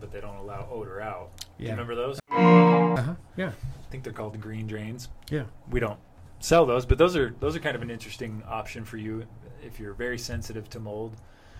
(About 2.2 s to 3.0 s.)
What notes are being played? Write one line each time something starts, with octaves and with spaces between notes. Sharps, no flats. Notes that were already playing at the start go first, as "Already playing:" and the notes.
D3 F3 A#3 B5
C6
A#5
G#5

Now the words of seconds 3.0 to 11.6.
Uh huh. Yeah, I think they're called green drains. yeah. We don't sell those, but those are those are kind of an interesting option for you if you're very sensitive to mold,